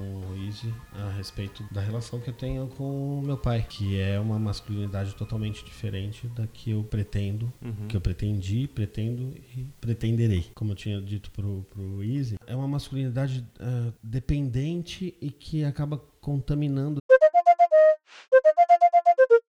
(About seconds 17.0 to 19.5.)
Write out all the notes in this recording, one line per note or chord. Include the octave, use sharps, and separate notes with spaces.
C5
D#5
F5
F5
F5
D#5
C5
D#5
F5
F5
F5
F5
F5
C5
A#4